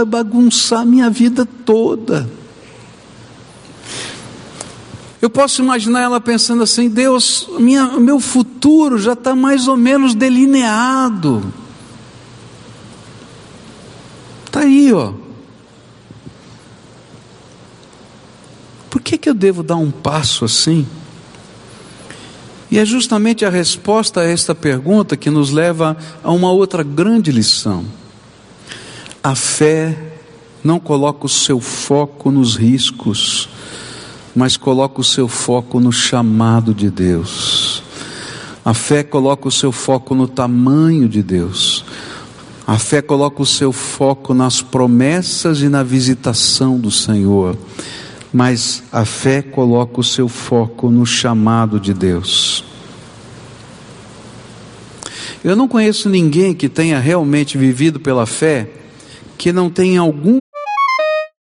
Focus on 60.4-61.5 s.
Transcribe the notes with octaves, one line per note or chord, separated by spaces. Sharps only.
D5
G#5
C#6
C6
D#5